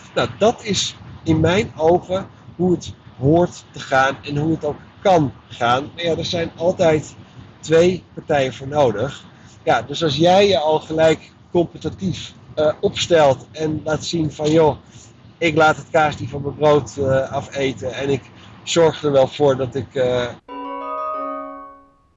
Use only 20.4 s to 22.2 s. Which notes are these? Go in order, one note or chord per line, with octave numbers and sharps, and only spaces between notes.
C#4 G#4 B4 B5
C#5 C#6
D#5 D#6
D#5 D#6
C#4 G#4 C#5 C#6